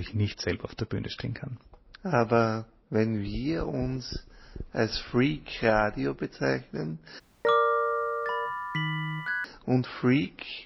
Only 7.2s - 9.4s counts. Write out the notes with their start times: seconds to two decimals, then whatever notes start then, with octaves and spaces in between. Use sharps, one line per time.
7.45 A#4 D5 D6 F6 A#6
8.26 B5 A6
8.75 D#3 B6 F#7
9.26 F#6 G#6